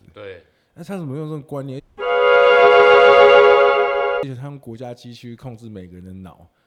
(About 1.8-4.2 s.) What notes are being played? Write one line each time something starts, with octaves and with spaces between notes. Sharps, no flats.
G#4 B4 C#5 F5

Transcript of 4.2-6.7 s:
而且他用国家机器控制每个人的脑，